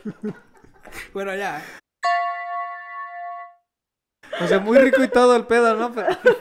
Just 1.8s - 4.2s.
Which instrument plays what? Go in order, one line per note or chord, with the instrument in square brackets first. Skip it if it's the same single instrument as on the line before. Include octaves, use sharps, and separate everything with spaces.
[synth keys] F5 C#6 A6 B6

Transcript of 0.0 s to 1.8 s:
Bueno, ya.